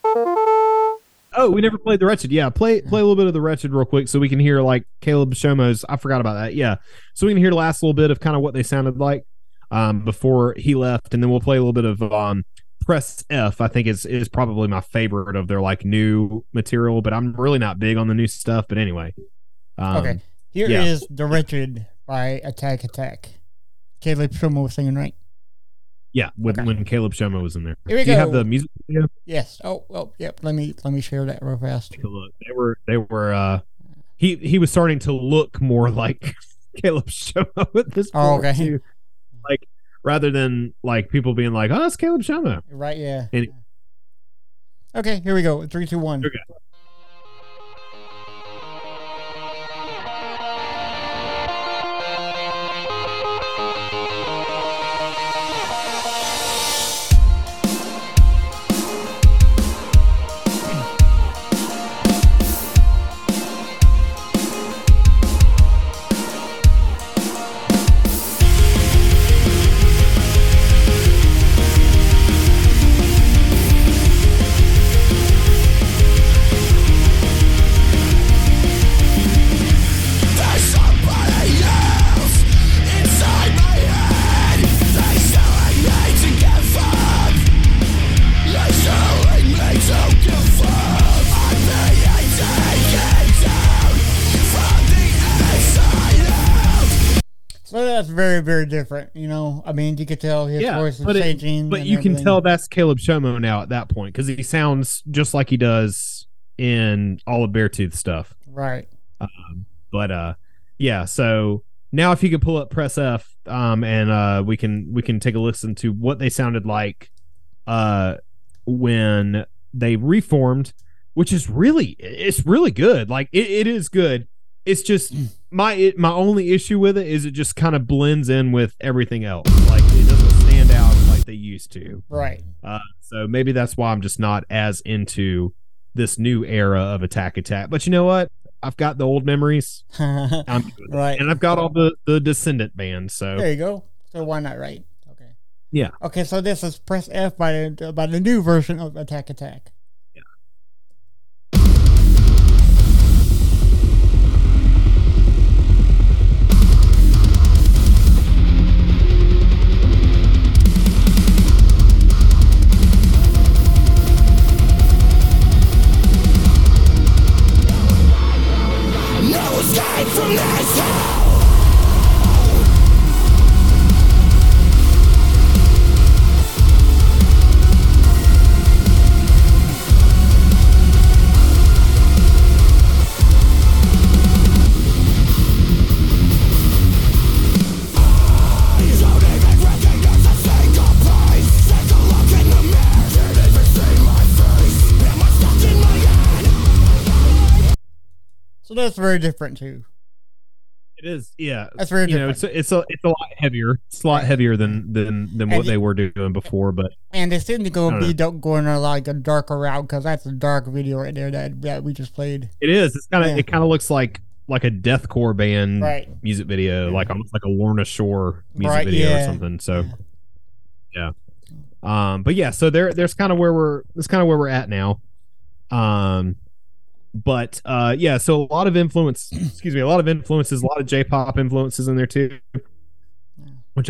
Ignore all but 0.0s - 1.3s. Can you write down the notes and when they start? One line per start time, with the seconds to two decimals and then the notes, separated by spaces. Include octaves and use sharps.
0.04 A4
0.15 A#3
0.25 F4
0.36 A4
0.46 A4